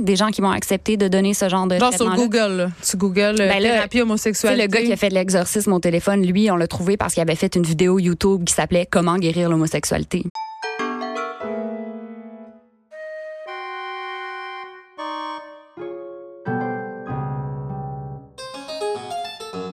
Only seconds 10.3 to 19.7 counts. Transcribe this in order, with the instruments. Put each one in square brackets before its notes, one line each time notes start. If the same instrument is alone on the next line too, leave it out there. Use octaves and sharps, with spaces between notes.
[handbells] A5
A4 F#5 A#5 G6
B3 D4 G4 A4 C#6 D6
E5 F#5
A#4 C#6 E6 F6 D7
[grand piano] A3 A#3 G#4 B4 E5
[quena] D#5
[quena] F#4 [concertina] G5 C6
[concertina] D#4 D5 C#6 [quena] C6
[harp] F4 G#4 C#5
B2 G3 B3 A4 G6
C5 D5
C#2 B2 C4 D#6 G#6
G3
[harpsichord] C5
C#4
D#4
G#4
B2
F5
A5
A4
F#2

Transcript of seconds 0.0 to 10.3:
Des gens qui vont accepter de donner ce genre de Genre sur. Google, là. tu Google euh, Ben thérapie homosexualité. le gars qui a fait l'exorcisme au téléphone, lui, on l'a trouvé parce qu'il avait fait une vidéo YouTube qui s'appelait Comment guérir l'homosexualité.